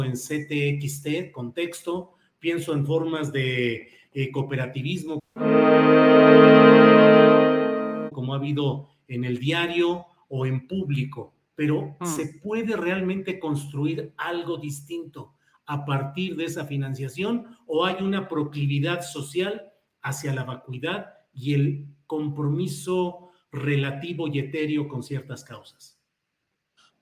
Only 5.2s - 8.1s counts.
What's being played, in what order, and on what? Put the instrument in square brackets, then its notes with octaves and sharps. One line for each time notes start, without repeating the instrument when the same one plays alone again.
[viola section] D#3 A3 C4 D#5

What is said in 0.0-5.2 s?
en CTXT, contexto, pienso en formas de eh, cooperativismo